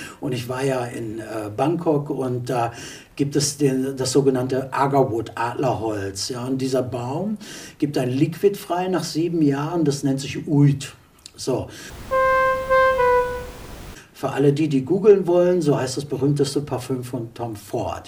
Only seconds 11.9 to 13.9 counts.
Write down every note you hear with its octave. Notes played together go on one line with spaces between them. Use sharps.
C5
C5
B4